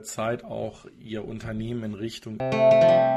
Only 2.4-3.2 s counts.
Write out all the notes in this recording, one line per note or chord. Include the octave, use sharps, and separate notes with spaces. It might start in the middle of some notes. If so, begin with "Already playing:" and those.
Already playing: C3
A3
A3
F3
G3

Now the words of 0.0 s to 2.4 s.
Zeit auch ihr Unternehmen in Richtung